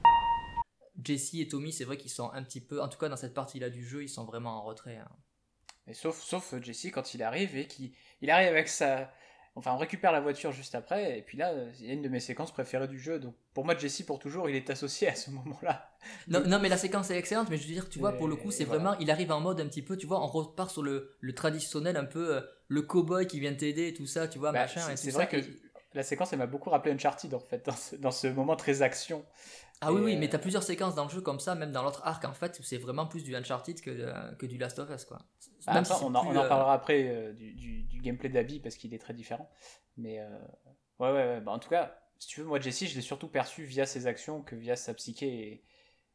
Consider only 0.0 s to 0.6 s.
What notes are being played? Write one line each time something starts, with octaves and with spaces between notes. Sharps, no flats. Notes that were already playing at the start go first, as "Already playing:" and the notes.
A#5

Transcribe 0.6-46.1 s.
Jesse et Tommy, c'est vrai qu'ils sont un petit peu, en tout cas dans cette partie-là du jeu, ils sont vraiment en retrait. hein. Mais sauf, sauf Jesse quand il arrive et qu'il il arrive avec sa. Enfin, on récupère la voiture juste après, et puis là, il y a une de mes séquences préférées du jeu. Donc, pour moi, Jesse, pour toujours, il est associé à ce moment-là. Non, non, mais la séquence est excellente, mais je veux dire, tu vois, pour le coup, c'est voilà. vraiment, il arrive en mode un petit peu, tu vois, on repart sur le, le traditionnel, un peu euh, le cowboy qui vient t'aider, tout ça, tu vois, Bah, machin. c'est- vrai ça. que Et- la séquence, elle m'a beaucoup rappelé Uncharted, en fait, dans ce, dans ce moment très action. Ah oui, Et, oui, euh, mais t'as plusieurs séquences dans le jeu comme ça, même dans l'autre arc, en fait, où c'est vraiment plus du Uncharted que, de- que du Last of Us, quoi. Bah, Même si on, en, plus, on en euh, parlera après euh, du, du, du gameplay d'Abby parce qu'il est très différent. Mais euh, ouais, ouais, ouais. Bah, en tout cas, si tu veux, moi, Jesse, je l'ai surtout perçu via ses actions que via sa psyché.